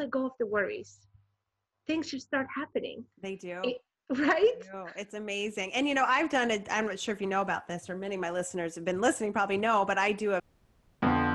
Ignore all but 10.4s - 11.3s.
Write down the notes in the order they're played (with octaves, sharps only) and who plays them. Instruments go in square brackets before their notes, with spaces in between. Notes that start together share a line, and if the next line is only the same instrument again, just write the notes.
[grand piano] F2 D3 F3 B3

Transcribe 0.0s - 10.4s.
let go of the worries, things just start happening, They do. It- right? do. It's amazing. And you know, I've done it. I'm not sure if you know about this, or many of my listeners have been listening, probably know, but I do a